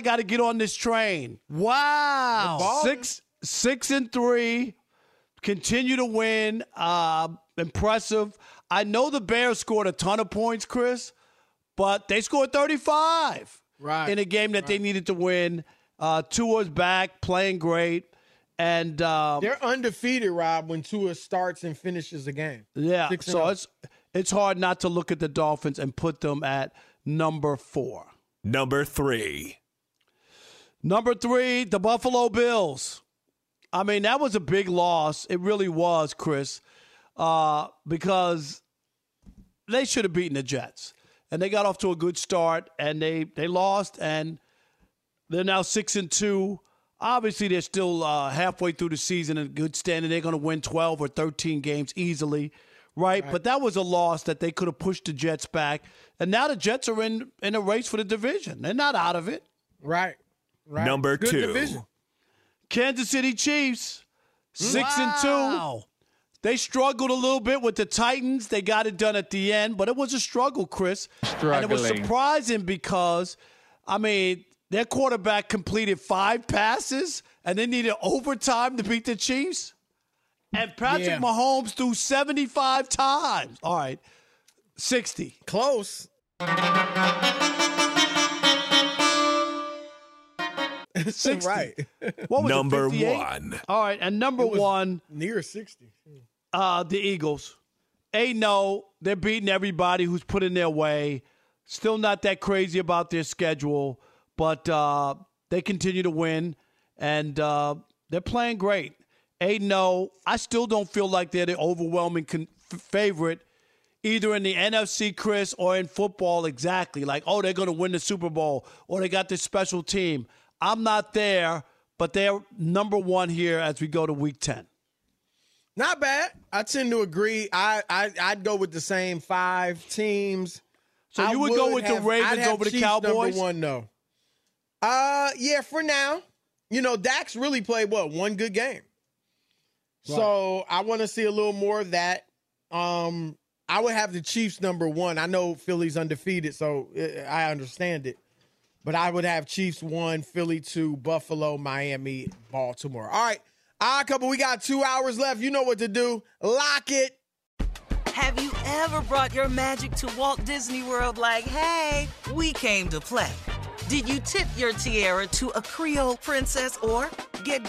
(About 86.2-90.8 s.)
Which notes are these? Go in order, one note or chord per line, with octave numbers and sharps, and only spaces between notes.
F3
E3 F#3
F#3
F3 G3
F#3 G#3
F#3
F3 G3
B3 C#4
D4 E4
D4 E4
D4 E4
D#4 F4
D4 E4
C#4 D#4
C#4 D#4
D4 E4
D#4 F4
C#4 D#4